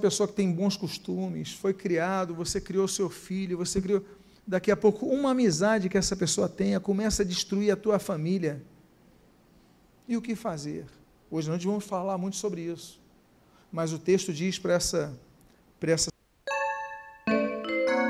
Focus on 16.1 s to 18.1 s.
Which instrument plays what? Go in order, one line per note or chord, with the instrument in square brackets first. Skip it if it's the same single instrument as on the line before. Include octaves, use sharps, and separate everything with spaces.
[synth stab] C#5 A5
[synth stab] A3 [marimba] C#4 B4 D5
[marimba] E4 C5
[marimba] A#3 C4 [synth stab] C#5 F#5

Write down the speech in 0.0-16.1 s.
pessoa que tem bons costumes, foi criado, você criou seu filho, você criou. Daqui a pouco, uma amizade que essa pessoa tenha começa a destruir a tua família. E o que fazer? Hoje nós vamos falar muito sobre isso. Mas o texto diz para essa, para essa